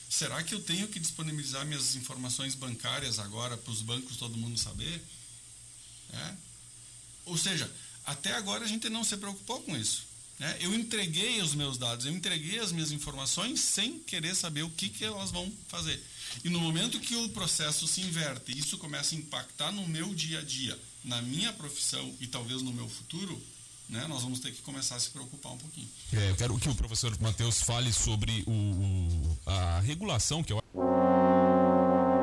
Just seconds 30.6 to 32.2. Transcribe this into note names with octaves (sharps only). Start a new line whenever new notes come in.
F#2 F#3 C4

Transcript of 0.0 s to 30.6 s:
Será que eu tenho que disponibilizar minhas informações bancárias agora para os bancos todo mundo saber? É? Ou seja, até agora a gente não se preocupou com isso. Né? Eu entreguei os meus dados, eu entreguei as minhas informações sem querer saber o que, que elas vão fazer. E no momento que o processo se inverte e isso começa a impactar no meu dia a dia, na minha profissão e talvez no meu futuro, né, nós vamos ter que começar a se preocupar um pouquinho. É, eu quero que o professor Matheus fale sobre o, o, a regulação, que eu